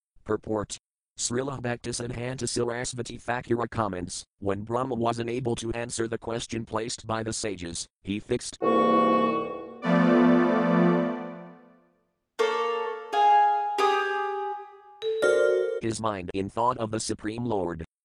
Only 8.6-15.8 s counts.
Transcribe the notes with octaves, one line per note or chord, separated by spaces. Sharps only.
C2 G#2 E3 A#3 F#4 C#6
F3 A3 B3 D5
A#3 A4 C#5
G#4 F5 G#5
G4 G#4 D#6
A4
F#4 A#4 C5 D5 F6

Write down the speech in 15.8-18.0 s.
his mind in thought of the Supreme Lord.